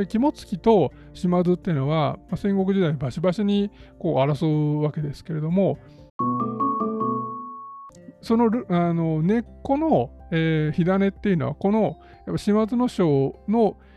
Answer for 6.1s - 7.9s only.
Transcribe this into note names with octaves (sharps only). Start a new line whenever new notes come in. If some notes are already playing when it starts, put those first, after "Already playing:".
B2 C#6
A3 D6
C#4 C#6
A3 D6
B2 C#6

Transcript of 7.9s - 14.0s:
そのあの根っこの、えー、火種っていうのは、このやっぱ島津の将の、